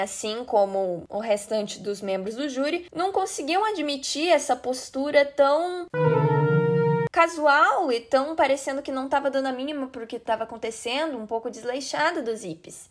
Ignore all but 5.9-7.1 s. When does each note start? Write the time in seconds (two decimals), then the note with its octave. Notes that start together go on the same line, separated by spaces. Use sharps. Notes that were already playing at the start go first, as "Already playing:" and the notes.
5.94 D#3 B4
6.04 C3 A#4
6.14 A4
6.19 D3
6.25 A#4
6.32 D3
6.45 F3